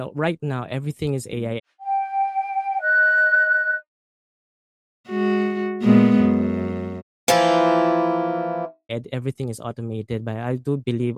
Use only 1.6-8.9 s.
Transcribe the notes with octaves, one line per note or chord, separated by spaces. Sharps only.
G5
D#5 F#6
G#3 F#4
A#2 G#3 B3
F#2
E3 F3 A#3 E4 F4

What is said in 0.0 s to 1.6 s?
know, right now everything is AI,